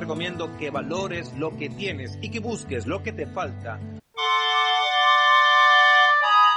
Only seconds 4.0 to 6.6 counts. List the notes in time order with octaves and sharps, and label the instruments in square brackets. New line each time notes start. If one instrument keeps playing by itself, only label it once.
[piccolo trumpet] A4 [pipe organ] F#5 C6 D6
[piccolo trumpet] D5
[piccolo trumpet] G#5 [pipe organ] A#5 B5 D#6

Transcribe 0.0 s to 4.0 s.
recomiendo que valores lo que tienes y que busques lo que te falta